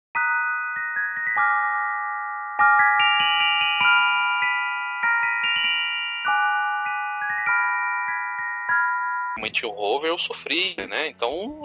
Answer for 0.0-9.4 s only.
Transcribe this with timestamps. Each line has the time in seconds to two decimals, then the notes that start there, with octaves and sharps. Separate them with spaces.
0.15 A#5 D#6 F#6 B6 D#7
0.76 A#6
0.96 G#6
1.17 A#6
1.27 B6
1.36 G#5 D6 F6 A#6
2.59 G#5 D6 F6 A#6
2.79 G#6 B6
2.99 D7 F7
3.20 D#7 F#7
3.40 D7 F7
3.61 D#7 F#7
3.81 B5 F6 D7 F7
4.42 B6 D#7
5.03 A#5 F6 A#6 D7
5.23 B6 D#7
5.44 D7 F7
5.56 F#7
5.64 D7 F7
6.25 G#5 D6 F#6
6.85 B6 D#7
7.22 G#6
7.30 A#6
7.38 B6
7.46 B5 F6 A#6 D7
8.08 G#6 B6
8.39 A#6
8.69 B5 F6 G#6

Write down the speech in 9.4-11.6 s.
mãe tinha o rover, eu sofri, né? Então